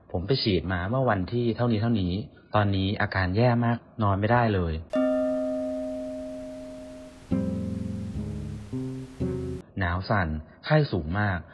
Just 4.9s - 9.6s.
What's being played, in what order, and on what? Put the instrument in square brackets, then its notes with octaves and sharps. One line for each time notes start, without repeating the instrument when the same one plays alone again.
[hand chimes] C4 D#5
[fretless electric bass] F2 A2 G3 C4
D2 G#2 G#3
C3
E2 C3 F#3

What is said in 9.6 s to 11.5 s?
หนาวสั่นไข้สูงมาก